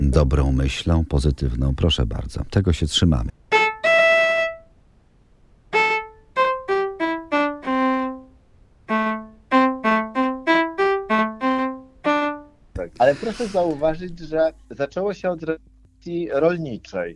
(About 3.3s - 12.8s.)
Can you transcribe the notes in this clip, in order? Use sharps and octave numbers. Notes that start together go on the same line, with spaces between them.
A4
E5
A4
C5
G4
E4
D4
C4
A3
C4
A3
C4
E4
G4
A3
C4
D4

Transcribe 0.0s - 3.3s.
dobrą myślą, pozytywną. Proszę bardzo, tego się trzymamy.